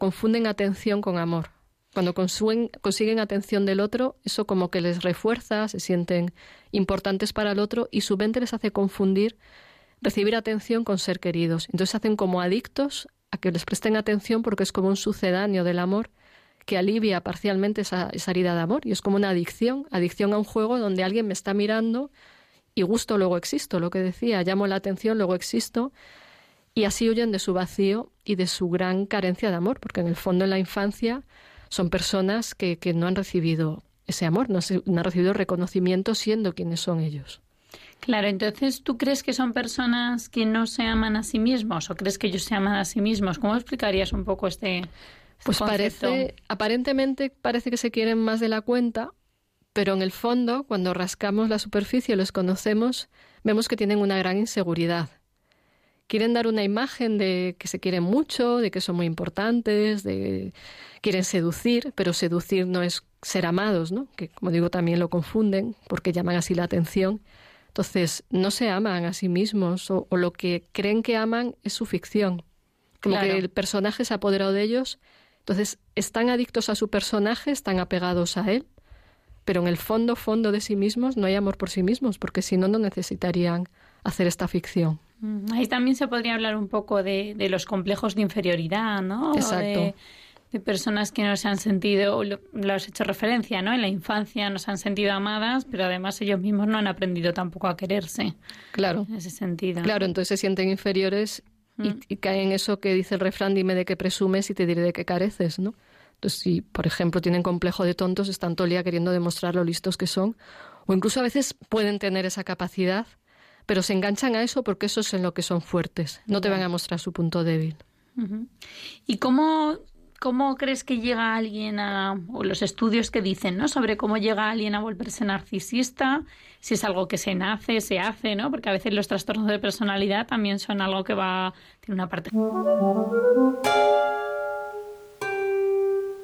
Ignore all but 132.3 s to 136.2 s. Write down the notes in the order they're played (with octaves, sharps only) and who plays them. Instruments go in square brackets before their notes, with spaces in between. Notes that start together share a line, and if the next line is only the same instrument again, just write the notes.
[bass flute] A3
F#4
D5
G3
A3
A#4
B4
C4
[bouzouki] G#4 D5 F5
G4